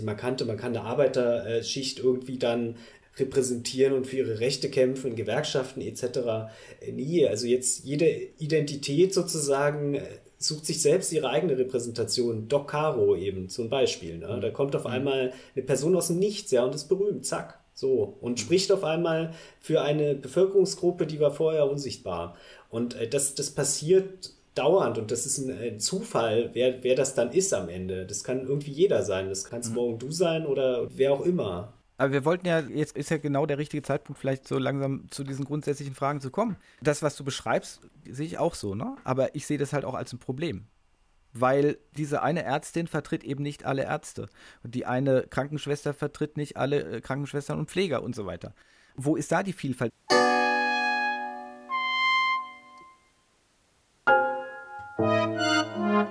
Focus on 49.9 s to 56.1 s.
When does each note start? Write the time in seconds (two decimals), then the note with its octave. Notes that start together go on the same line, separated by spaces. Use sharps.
50.10 B3 D4 F#4 G#5
51.71 C6
54.07 C5 G#5 F6
54.99 A2 E4 D#5
55.36 D#4 F5 F#6
55.74 G#3 F4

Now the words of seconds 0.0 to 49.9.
mal kannte. Man kann eine Arbeiterschicht irgendwie dann repräsentieren und für ihre Rechte kämpfen in Gewerkschaften etc. Nie. Also jetzt jede Identität sozusagen äh, sucht sich selbst ihre eigene Repräsentation. Doc Caro eben zum Beispiel. Ne? Da kommt auf mhm. einmal eine Person aus dem Nichts, ja, und ist berühmt, zack. So, und mhm. spricht auf einmal für eine Bevölkerungsgruppe, die war vorher unsichtbar. Und äh, das, das passiert dauernd und das ist ein, ein, Zufall, wer, wer das dann ist am Ende. Das kann irgendwie jeder sein. Das kannst mhm. morgen du sein oder wer auch immer. Aber wir wollten ja, jetzt ist ja genau der richtige Zeitpunkt, vielleicht so langsam zu diesen grundsätzlichen Fragen zu kommen. Das, was du beschreibst, sehe ich auch so, ne? Aber ich sehe das halt auch als ein Problem. Weil diese eine Ärztin vertritt eben nicht alle Ärzte. Und die eine Krankenschwester vertritt nicht alle äh, Krankenschwestern und Pfleger und so weiter. Wo ist da die Vielfalt?